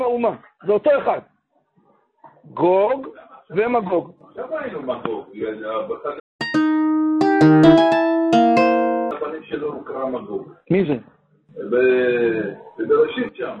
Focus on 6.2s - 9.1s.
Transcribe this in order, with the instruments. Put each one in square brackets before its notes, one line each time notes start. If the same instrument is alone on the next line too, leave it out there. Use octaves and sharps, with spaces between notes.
[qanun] A#5
D#4
G4
D#3
E4
G#5
A5
A#3
C5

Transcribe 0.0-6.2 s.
האומה, זה אותו אחד. גוג ומגוג. עכשיו היינו מגוג, אחד